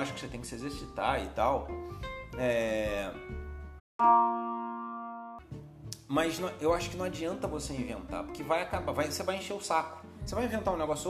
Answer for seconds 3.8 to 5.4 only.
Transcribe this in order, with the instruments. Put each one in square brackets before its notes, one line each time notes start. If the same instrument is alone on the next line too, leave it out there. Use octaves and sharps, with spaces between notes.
[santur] A#3 F4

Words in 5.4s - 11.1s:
mas não- eu acho que não adianta você inventar, porque vai acabar, vai, você vai encher o saco. Você vai inventar um negócio